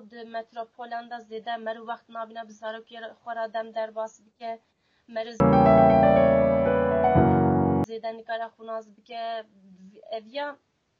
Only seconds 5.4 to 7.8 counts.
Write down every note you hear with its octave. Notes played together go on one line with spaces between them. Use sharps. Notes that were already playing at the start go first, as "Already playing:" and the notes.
Already playing: E2 C#3 G3 A#3 C#4 E6
G5
E5
G5
G5
D5
C#5
B4
E5
F#5
F#2 C#3 E3 A#3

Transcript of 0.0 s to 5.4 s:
di metropolan de zêde meriv wext nabîne bi zarokê xwe re dem derbas bike meriv